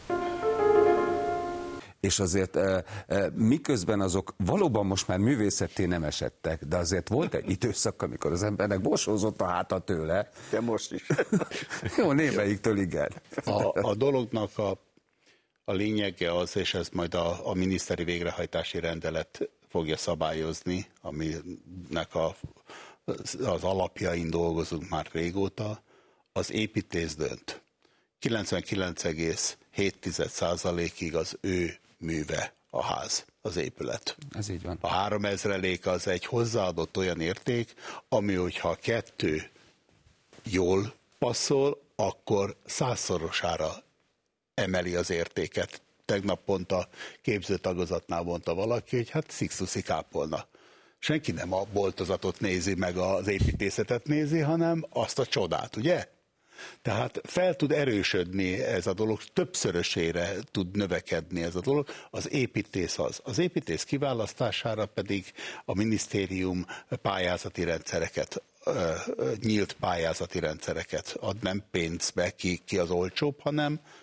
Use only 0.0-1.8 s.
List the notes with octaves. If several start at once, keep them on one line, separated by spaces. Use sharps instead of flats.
F4
A4
G#4
F4
F4
F4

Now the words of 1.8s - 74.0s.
és azért eh, eh, miközben azok valóban most már művészetté nem esettek, de azért volt egy időszak, amikor az embernek bosózott a háta tőle. De most is. Jó, némelyiktől igen. A, a dolognak a, a lényege az, és ez majd a, a miniszteri végrehajtási rendelet fogja szabályozni, aminek a, az alapjain dolgozunk már régóta, az építész dönt. 99,7%-ig az ő műve a ház, az épület. Ez így van. A három ezrelék az egy hozzáadott olyan érték, ami, hogyha a kettő jól passzol, akkor százszorosára emeli az értéket tegnap pont a képzőtagozatnál mondta valaki, hogy hát szikszuszi kápolna. Senki nem a boltozatot nézi, meg az építészetet nézi, hanem azt a csodát, ugye? Tehát fel tud erősödni ez a dolog, többszörösére tud növekedni ez a dolog. Az építész az. Az építész kiválasztására pedig a minisztérium pályázati rendszereket nyílt pályázati rendszereket ad, nem pénzbe ki, ki az olcsóbb, hanem